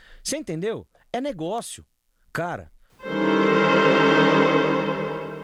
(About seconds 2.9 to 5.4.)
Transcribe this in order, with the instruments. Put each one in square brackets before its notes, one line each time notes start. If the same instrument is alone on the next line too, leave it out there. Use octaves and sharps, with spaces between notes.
[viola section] D#3 E3 G3 C#4 A4 C5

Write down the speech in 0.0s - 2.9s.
Você entendeu? É negócio. Cara,